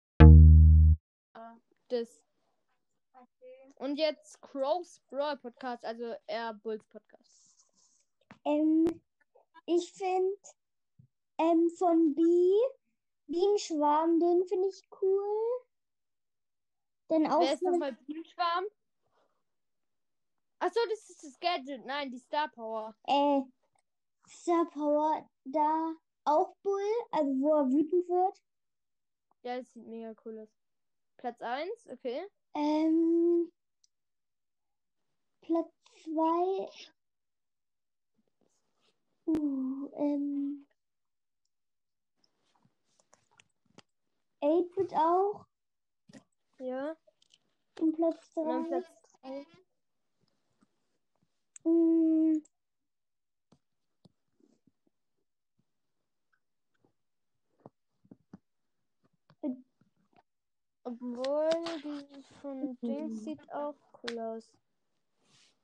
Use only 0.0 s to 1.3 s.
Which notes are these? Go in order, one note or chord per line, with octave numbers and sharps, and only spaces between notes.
D#2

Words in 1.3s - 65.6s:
Oder? Das. Okay. Und jetzt Crows Brawl Podcast, also eher Bulls Podcast. Ähm, ich finde ähm, von B, Bienenschwarm, den finde ich cool. Dann auch Wer ist von, nochmal Bienenschwarm? Achso, das ist das Gadget. Nein, die Star Power. äh, Star Power, da auch Bull, also wo er wütend wird. Ja, das sieht mega cool aus. Platz 1, okay. Ähm, Platz zwei. Uh, ähm. 8-Bit auch. Ja. Und Platz Und dann. Platz 2. Mm, Obwohl, die von Dings sieht auch cool aus.